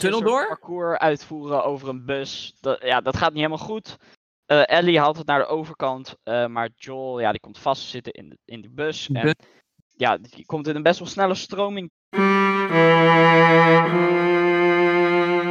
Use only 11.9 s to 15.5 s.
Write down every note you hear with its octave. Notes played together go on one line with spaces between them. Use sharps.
G3
E3
F3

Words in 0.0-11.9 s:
een tunnel soort door? parcours uitvoeren over een bus. Dat, ja, dat gaat niet helemaal goed. Eh, Ellie haalt het naar de overkant, eh, maar Joel ja, die komt vast te zitten in de, in die bus. De En, ja, die komt in een best wel snelle stroming